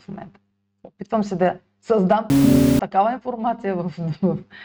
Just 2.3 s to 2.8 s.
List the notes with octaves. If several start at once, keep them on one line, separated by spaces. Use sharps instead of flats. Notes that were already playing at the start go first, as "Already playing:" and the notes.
Already playing: C#3
E1